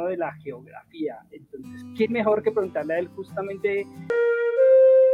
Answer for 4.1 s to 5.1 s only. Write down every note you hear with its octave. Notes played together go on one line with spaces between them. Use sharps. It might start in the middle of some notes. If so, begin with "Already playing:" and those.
Already playing: A#4
C5